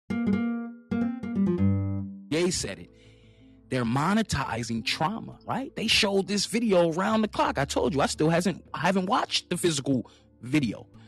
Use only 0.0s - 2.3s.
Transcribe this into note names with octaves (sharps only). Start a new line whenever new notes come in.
A#3
G#3
A#3
A#3
C4
A#3
G3
F3
G2